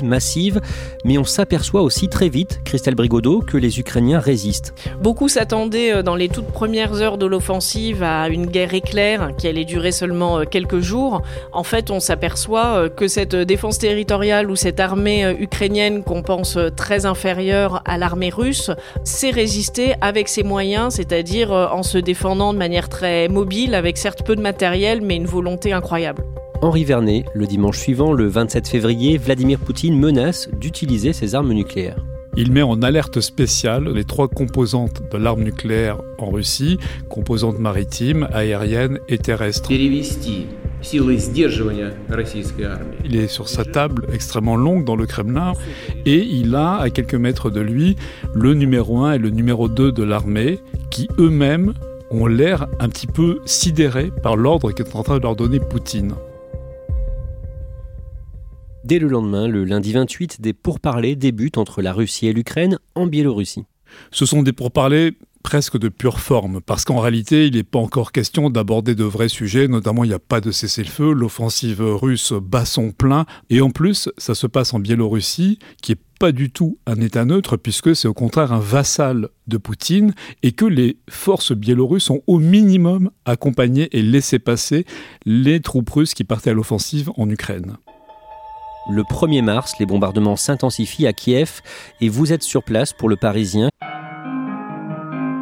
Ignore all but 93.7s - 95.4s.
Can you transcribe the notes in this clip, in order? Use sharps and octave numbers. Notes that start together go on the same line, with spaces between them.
D#3 F#5
D#3
C4
G#3
D#3
D#3
C4